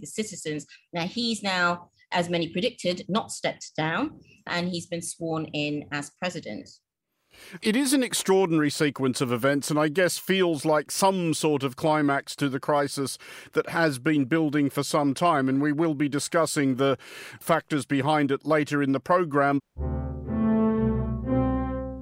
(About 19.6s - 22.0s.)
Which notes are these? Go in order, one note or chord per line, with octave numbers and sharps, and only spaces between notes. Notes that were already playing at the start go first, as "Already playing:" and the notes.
D2 C3
E2 C3 A3
C2 B2
C2 B2 C4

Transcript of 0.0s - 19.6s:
the citizens. Now, he's now, as many predicted, not stepped down, and he's been sworn in as president. It is an extraordinary sequence of events, and I guess feels like some sort of climax to the crisis that has been building for some time. And we will be discussing the factors behind it later in the programme.